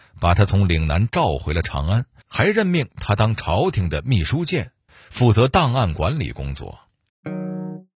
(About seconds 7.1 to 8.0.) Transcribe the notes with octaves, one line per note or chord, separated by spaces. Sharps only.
D#3 F#3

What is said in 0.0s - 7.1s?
把他从岭南召回了长安，还任命他当朝廷的秘书监，负责档案管理工作。